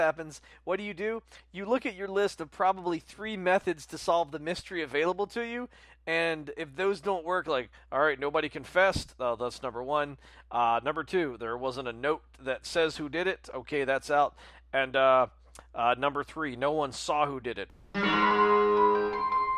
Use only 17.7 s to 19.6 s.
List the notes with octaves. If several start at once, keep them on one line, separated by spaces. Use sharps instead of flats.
G3
G#2 G#3 C#6
C6
B5
C6
B5
G5
C6
C6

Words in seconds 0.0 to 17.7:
happens, what do you do? You look at your list of probably three methods to solve the mystery available to you, and if those don't work, like all right, nobody confessed. Oh, that's number one. Uh, number two, there wasn't a note that says who did it. Okay, that's out. And uh, uh, number three, no one saw who did it.